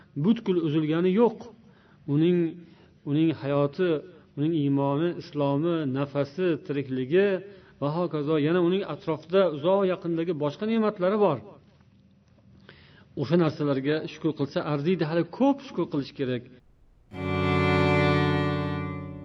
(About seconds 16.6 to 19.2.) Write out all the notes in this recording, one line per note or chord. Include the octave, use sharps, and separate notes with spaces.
F#2 D3 D4